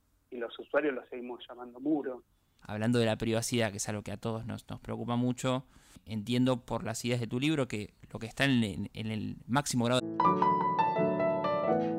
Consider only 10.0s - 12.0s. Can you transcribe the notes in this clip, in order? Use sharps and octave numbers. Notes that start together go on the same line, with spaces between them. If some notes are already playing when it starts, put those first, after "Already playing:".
Already playing: A2 E3
B5
D3 F#3 A3 D6
B5
B5
A5
D3 F#3 A3 E5
E5
D5
E5
A2 E3 B3 F#5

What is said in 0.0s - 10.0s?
y los usuarios lo seguimos llamando muro hablando de la privacidad, que es algo que a todos nos, nos preocupa mucho, entiendo por las ideas de tu libro que lo que está en, el máximo grado